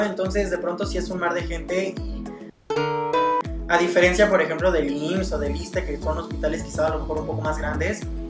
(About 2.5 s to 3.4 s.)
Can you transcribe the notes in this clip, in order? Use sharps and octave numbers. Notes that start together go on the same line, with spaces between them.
A4
D3 A#4
D#4 B4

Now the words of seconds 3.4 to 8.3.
a diferencia por ejemplo del IMSS o del ISTE, que son hospitales quizá a lo mejor un poco más grandes,